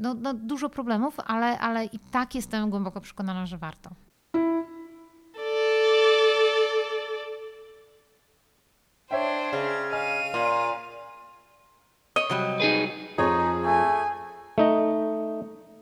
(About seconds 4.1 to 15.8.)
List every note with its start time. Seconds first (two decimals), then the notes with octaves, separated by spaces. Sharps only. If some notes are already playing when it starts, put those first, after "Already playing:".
4.34 E4
5.40 A4 D5
9.11 D4 C5 C#5 E5 G5
9.53 C#3
9.92 D#5 F5 G#5 F6 D#7
10.34 A#2
12.16 C#5 D#5
12.30 C3 F#3 G3
12.60 D#4 G#4 B4
13.18 F2 D#4 G#4 C#5
13.65 A3 G#5
14.58 A3 D#4 D#5